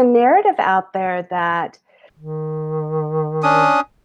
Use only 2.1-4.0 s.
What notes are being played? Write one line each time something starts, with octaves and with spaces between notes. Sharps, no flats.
D#3
C#4 D4 D#6